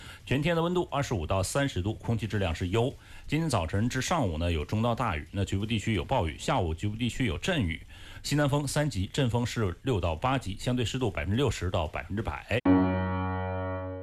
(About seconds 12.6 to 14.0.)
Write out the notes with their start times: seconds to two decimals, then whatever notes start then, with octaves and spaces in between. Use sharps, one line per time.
12.65 F#2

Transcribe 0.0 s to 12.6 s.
全天的温度二十五到三十度，空气质量是优。今天早晨至上午呢有中到大雨，那局部地区有暴雨，下午局部地区有阵雨。西南风三级，阵风是六到八级，相对湿度百分之六十到百分之百。